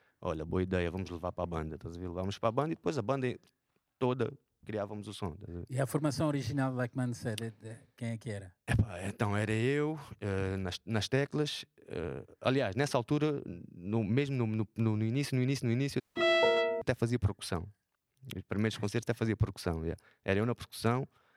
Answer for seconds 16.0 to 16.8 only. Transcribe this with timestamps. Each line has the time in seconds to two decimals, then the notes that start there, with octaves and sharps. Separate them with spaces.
16.17 F4 E5
16.43 A#4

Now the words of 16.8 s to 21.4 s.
até fazia percussão. Os primeiros concertos até fazia percussão. yeah. Era eu na percussão,